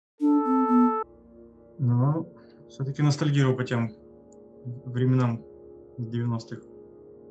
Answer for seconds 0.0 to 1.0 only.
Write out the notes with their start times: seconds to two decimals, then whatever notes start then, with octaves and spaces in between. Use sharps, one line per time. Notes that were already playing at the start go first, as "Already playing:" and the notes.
0.20 D4 A4
0.45 C4
0.68 B3